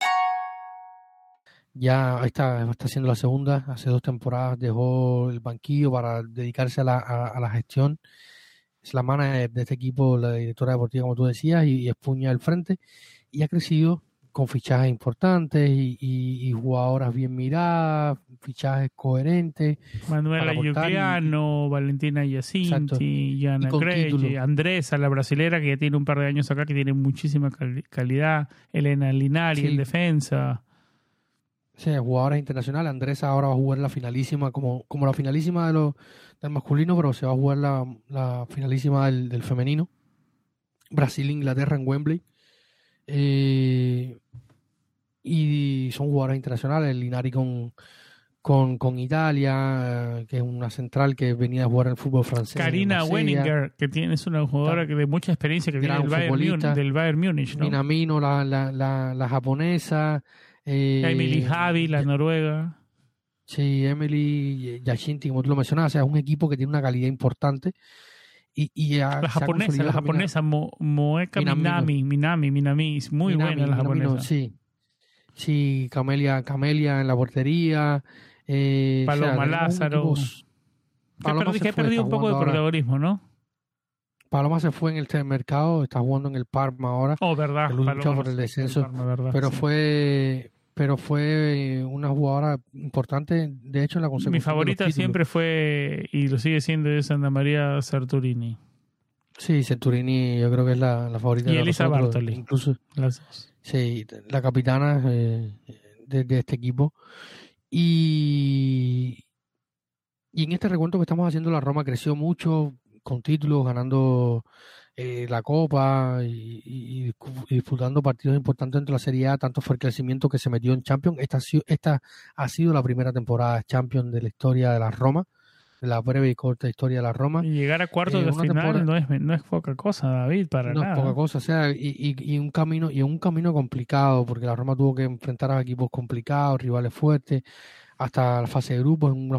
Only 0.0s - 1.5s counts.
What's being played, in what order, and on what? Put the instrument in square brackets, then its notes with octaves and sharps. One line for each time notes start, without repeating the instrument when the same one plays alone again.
[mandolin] F#5 G#5 A#5 C#6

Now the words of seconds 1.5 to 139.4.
ya está, está haciendo la segunda, hace dos temporadas dejó el banquillo para dedicarse a la, a, la gestión. Es la manager de este equipo, la directora deportiva, como tú decías, y, y Espuña al frente, y ha crecido con fichajes importantes y, y, y jugadoras bien miradas, fichajes coherentes. Manuela Giuliano, Valentina Giacinti, Gianna Grey, Andresa, la brasilera que ya tiene un par de años acá, que tiene muchísima cal calidad, Elena Linari sí. en defensa. Sí, jugadoras internacionales. Andresa ahora va a jugar la finalísima, como, como la finalísima de lo, del masculino, pero se va a jugar la, la finalísima del, del femenino. Brasil-Inglaterra en Wembley. Eh, y son jugadores internacionales, Linari con, con, con Italia, eh, que es una central que venía a jugar el fútbol francés. Karina Wenninger, que tiene, es una jugadora que de mucha experiencia que viene del Bayern, Munich, del Bayern Múnich. ¿no? Minamino, la, la, la, la japonesa. Eh, Emily Javi, la noruega. Sí, Emily Yashinti, como tú lo mencionabas, o sea, es un equipo que tiene una calidad importante. Y, y la japonesa, la japonesa, Mo, Moeka Minami, Minami, Minami, es muy Minami, buena la japonesa. Sí, sí, Camelia, Camelia en la portería. Eh, Paloma o sea, Lázaro. Paloma que, perdió un poco de protagonismo, ¿no? Paloma se fue en el mercado, está jugando en el Parma ahora. Oh, verdad. Luchó por el descenso. El Parma, verdad, pero sí. fue pero fue una jugadora importante, de hecho, en la consecución. Mi favorita siempre fue, y lo sigue siendo, es Ana María Sarturini. Sí, Sarturini yo creo que es la, la favorita y de Elisa Bartoli. Incluso, Las dos. Sí, la capitana eh, de, este equipo. Y, y en este recuento que estamos haciendo, la Roma creció mucho con títulos, ganando eh, la Copa y, disputando partidos importantes dentro de la Serie A, tanto fue el crecimiento que se metió en Champions. Esta, esta ha sido la primera temporada Champions de la historia de la Roma, la breve y corta historia de la Roma. Y llegar a cuartos eh, de final no es, no es poca cosa, David, para no nada. No es poca cosa, o sea, y, y, un camino, y un camino complicado, porque la Roma tuvo que enfrentar a equipos complicados, rivales fuertes, hasta la fase de grupos, en una